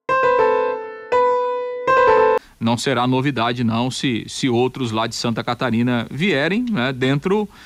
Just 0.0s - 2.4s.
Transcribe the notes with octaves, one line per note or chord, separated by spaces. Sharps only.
C5
B4
A4
B4
C5
B4
A4
A4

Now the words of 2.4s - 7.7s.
não será novidade não se, se outros lá de Santa Catarina vierem né, dentro